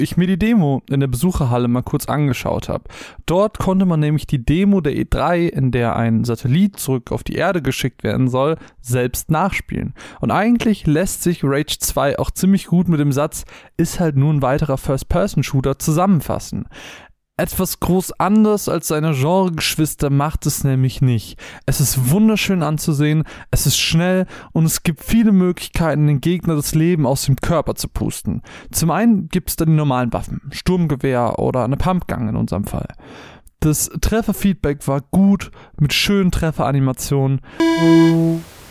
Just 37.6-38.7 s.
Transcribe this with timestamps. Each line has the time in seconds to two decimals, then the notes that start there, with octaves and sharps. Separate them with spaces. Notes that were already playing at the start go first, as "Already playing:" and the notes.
Already playing: E4
37.78 E3